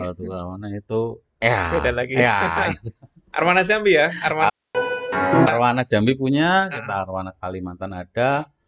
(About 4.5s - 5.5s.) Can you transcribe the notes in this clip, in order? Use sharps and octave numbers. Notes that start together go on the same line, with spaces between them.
B4
F#2 C#4
C3 E3 F#3 E4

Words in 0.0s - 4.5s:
kalau tukul arwana itu ya, Beda lagi. ya. Arwana Jambi ya? Arwana.